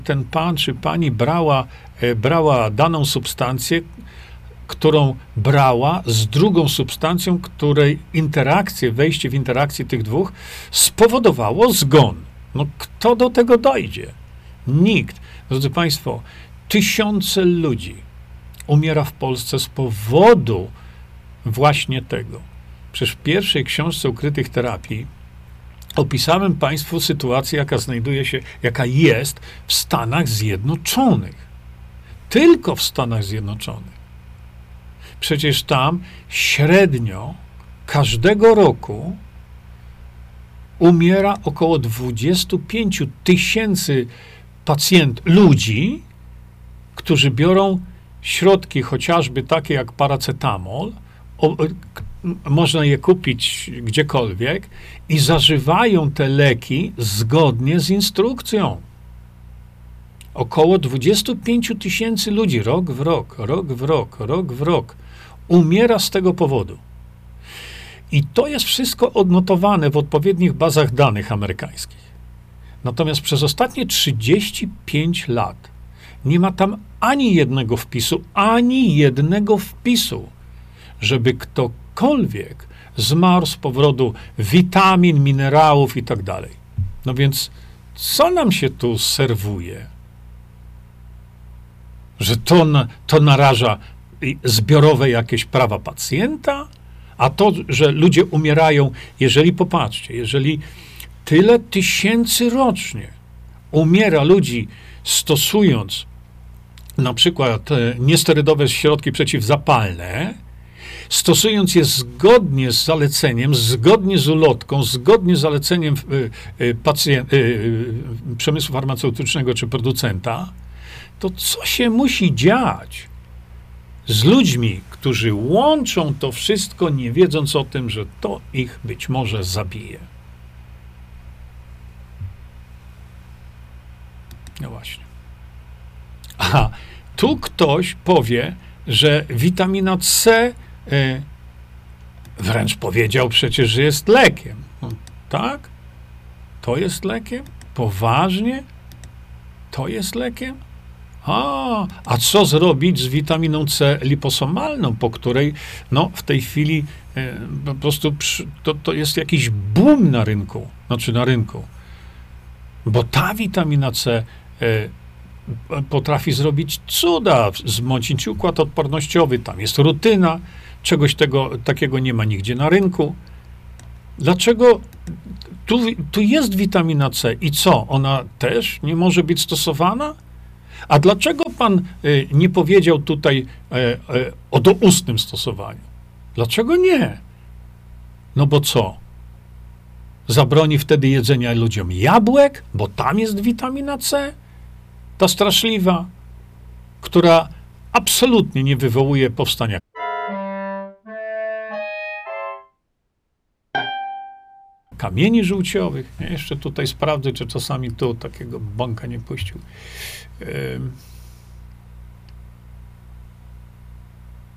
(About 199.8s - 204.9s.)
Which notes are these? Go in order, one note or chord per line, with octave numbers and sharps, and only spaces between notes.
G#2 G#4 A4 C5 F5 B5
G3
A3
D#5 G#5
G4 C#5 E5 A5 C6
G5